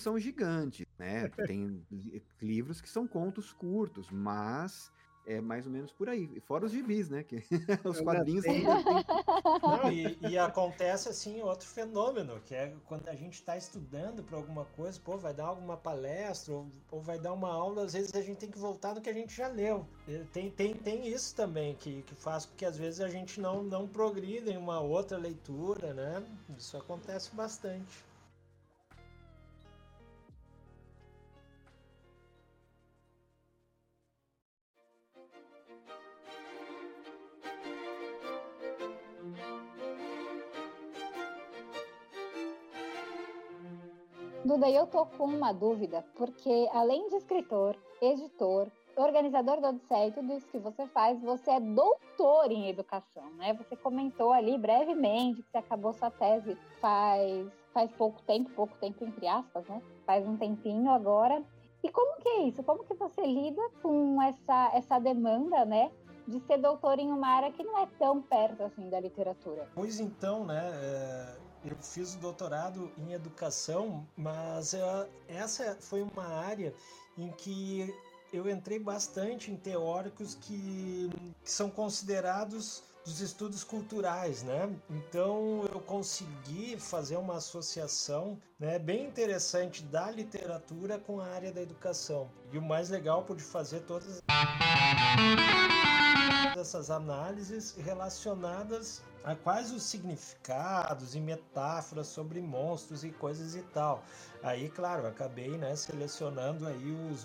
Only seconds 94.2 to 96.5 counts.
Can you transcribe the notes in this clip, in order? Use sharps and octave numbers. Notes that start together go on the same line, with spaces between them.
D3
E3
C#3
B2
A3
E4
G#4
F#4
E4
D4
D4
C#4
C#4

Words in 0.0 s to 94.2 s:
são gigantes, né? Tem livros que são contos curtos, mas é mais ou menos por aí. Fora os gibis, né? Que os quadrinhos. Não, e, e, acontece assim outro fenômeno, que é quando a gente está estudando para alguma coisa, pô, vai dar alguma palestra ou, ou, vai dar uma aula, às vezes a gente tem que voltar no que a gente já leu. Tem, tem, tem isso também que, que faz com que às vezes a gente não, não progrida em uma outra leitura, né? Isso acontece bastante. Duda, eu tô com uma dúvida, porque além de escritor, editor, organizador do Odisseia e tudo isso que você faz, você é doutor em educação, né? Você comentou ali brevemente que você acabou sua tese faz, faz pouco tempo, pouco tempo entre aspas, né? Faz um tempinho agora. E como que é isso? Como que você lida com essa, essa demanda, né? De ser doutor em uma área que não é tão perto assim da literatura. Pois então, né? É eu fiz o doutorado em educação, mas uh, essa foi uma área em que eu entrei bastante em teóricos que, que são considerados dos estudos culturais, né? Então eu consegui fazer uma associação, né, bem interessante da literatura com a área da educação. E o mais legal pude fazer todas